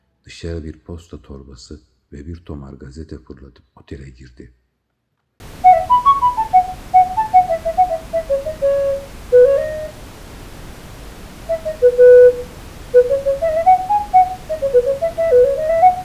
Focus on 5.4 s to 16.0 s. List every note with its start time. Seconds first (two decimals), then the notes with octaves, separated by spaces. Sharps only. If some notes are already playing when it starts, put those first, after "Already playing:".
5.64 F#5
5.73 E5
5.90 B5
6.05 C#6
6.21 B5
6.37 A5
6.53 F#5
6.93 F#5
7.17 A5
7.33 F#5
7.49 E5
7.65 E5
7.77 F#5
7.89 E5
8.13 E5
8.29 C#5
8.45 D#5
8.62 C#5
9.32 B4
9.45 C#5
9.57 D#5
11.49 E5
11.65 D#5
11.82 B4
11.98 B4
12.94 B4
13.09 C#5
13.25 C#5
13.41 E5
13.49 D#5
13.56 E5
13.66 F#5
13.89 G#5
14.13 F#5
14.50 D#5
14.61 C#5
14.73 B4
14.86 C#5
15.02 E5
15.18 E5
15.31 B4
15.44 C#5
15.57 D#5
15.69 E5
15.82 F#5